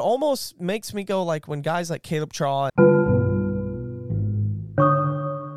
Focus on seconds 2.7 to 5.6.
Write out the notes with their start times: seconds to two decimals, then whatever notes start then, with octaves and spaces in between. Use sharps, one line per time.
2.78 D3 G3 F4 B4 A5
3.06 B1 G2 B2
4.10 G#1
4.78 D3 C#5 C#6 D#6